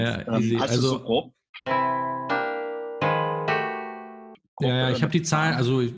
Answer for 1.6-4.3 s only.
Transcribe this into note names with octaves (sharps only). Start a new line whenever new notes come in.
C3 E3 E4
A#3 D4 G4
D#3 F3 G#3 G#4 B4
A3 F#4 G4